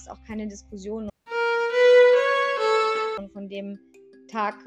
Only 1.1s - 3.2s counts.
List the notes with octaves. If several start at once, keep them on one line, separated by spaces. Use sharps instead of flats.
A#4
B4
C#5
A4